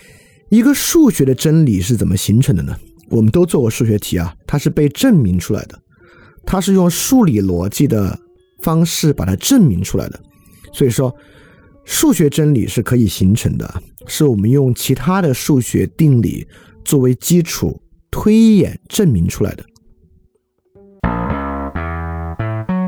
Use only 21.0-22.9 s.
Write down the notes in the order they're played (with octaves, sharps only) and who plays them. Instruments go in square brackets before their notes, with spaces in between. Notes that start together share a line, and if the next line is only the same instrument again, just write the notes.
[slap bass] A#1
C#2
E2
A2
F#3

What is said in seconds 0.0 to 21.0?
一个数学的真理是怎么形成的呢？我们都做过数学题啊，它是被证明出来的，它是用数理逻辑的方式把它证明出来的。所以说，数学真理是可以形成的，是我们用其他的数学定理作为基础推演证明出来的。